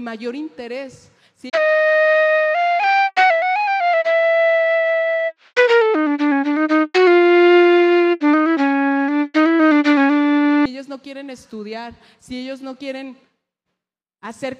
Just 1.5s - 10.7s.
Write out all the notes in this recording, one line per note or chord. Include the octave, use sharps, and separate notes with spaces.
E5
D#5
F5
G#5
G5
F#5
E5
F#5
G#5
G5
F5
E5
E5
B4
A#4
A4
D#4
D4
D4
C#4
D4
D#4
D#4
F#4
F4
D4
D#4
E4
C#4
D4
D#4
E4
D#4
D4
D4
C#4
D4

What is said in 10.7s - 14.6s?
ellos no quieren estudiar, si ellos no quieren hacer